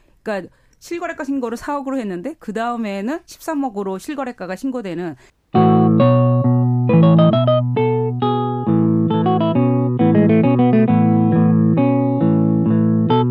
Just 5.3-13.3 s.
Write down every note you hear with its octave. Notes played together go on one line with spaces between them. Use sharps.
A2 E3 F#4
B2 C#5
B2
A2 E3 B4
C#5
D#5
B2 E5
D#5
B2 A4
B2 G#4
A2 E3
A2 E3 A4
F#4
E4
B2 C#4
A2 E3 B3
G#3
A3
B2 C#4
B3
A3
A2 E3 B3
A2 E3
B2 C#4
A2 E3
A2 E3
B2 A4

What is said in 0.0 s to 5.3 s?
그러니까 실거래가 신고를 4억으로 했는데 그 다음에는 13억으로 실거래가가 신고되는